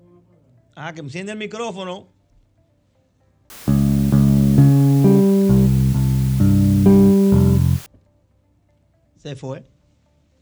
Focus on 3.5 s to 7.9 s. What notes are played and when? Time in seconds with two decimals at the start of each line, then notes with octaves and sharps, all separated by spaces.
3.68 C#2
4.12 C#2
4.58 C#3
5.04 G3
5.49 C2
5.94 C2
6.40 G2
6.86 G3
7.32 F1